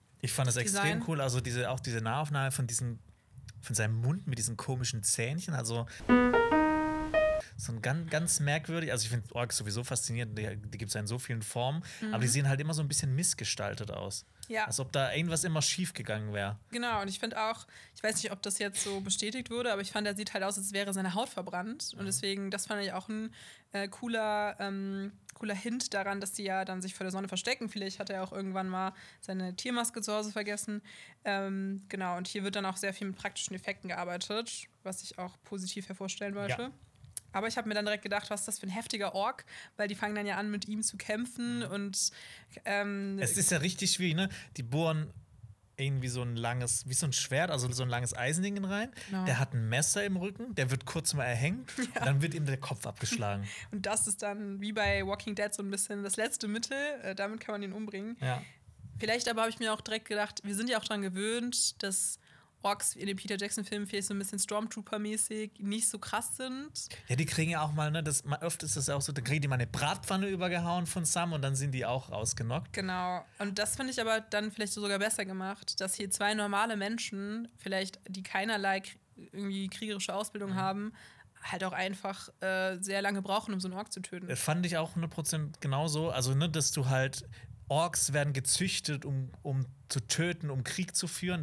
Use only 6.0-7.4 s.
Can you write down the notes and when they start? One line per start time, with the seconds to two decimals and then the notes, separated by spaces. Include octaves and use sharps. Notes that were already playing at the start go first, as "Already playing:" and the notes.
6.09 B3
6.33 A#4
6.51 D#4
7.14 D#5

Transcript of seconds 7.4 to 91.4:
so ein ganz, ganz merkwürdig. Also ich finde Orks sowieso faszinierend, die, die gibt es ja in so vielen Formen, aber die sehen halt immer so ein bisschen missgestaltet aus. Mhm. Ja. Als ob da irgendwas immer schief gegangen wäre. Genau, und ich finde auch, ich weiß nicht, ob das jetzt so bestätigt wurde, aber ich fand, er sieht halt aus, als wäre seine Haut verbrannt. Und deswegen, das fand ich auch ein äh, cooler, ähm, cooler Hint daran, dass die ja dann sich vor der Sonne verstecken. Vielleicht hat er auch irgendwann mal seine Tiermaske zu Hause vergessen. Ähm, genau, und hier wird dann auch sehr viel mit praktischen Effekten gearbeitet, was ich auch positiv hervorstellen wollte. Ja. Aber ich habe mir dann direkt gedacht, was ist das für ein heftiger Ork, weil die fangen dann ja an, mit ihm zu kämpfen und ähm, Es ist ja richtig schwierig, ne? Die bohren irgendwie so ein langes, wie so ein Schwert, also so ein langes Eisending rein. Genau. Der hat ein Messer im Rücken, der wird kurz mal erhängt und dann wird ihm der Kopf abgeschlagen. Und das ist dann wie bei Walking Dead so ein bisschen das letzte Mittel. Äh, damit kann man ihn umbringen. ja. Vielleicht aber habe ich mir auch direkt gedacht, wir sind ja auch daran gewöhnt, dass Orks in den Peter Jackson-Filmen vielleicht so ein bisschen Stormtrooper-mäßig nicht so krass sind. Ja, die kriegen ja auch mal, ne, das, oft ist das ja auch so, dann kriegen die mal eine Bratpfanne übergehauen von Sam und dann sind die auch ausgenockt. Genau. Und das finde ich aber dann vielleicht sogar besser gemacht, dass hier zwei normale Menschen, vielleicht die keinerlei irgendwie kriegerische Ausbildung haben, halt auch einfach äh, sehr lange brauchen, um so einen Ork zu töten. Das fand ich auch 100% genauso. Also, ne, dass du halt, Orks werden gezüchtet, um, um zu töten, um Krieg zu führen.